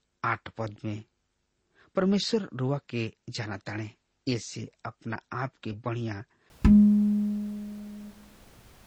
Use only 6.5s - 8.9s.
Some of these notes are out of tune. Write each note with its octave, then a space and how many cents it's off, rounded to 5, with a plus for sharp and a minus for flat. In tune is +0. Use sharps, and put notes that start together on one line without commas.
G#3 +0